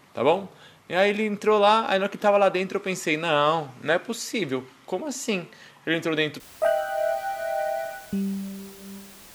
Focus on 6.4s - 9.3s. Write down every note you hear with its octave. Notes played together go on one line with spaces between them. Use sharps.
D#5 E5 G5 F#6
G3